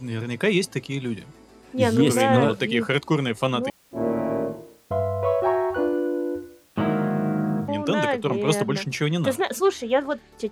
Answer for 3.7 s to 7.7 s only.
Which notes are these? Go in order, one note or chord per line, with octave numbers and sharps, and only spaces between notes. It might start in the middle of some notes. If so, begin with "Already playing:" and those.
A1 D#2 A#2 A3 C#4 E4
G2 B4 E5 F5 C6
B4 C#5 E5 C#6
F#4 E5 G5 G#5 A#5 C#6
D4 F4 B4 F#6
G#2 D3 D#3 F#3 A#3 E4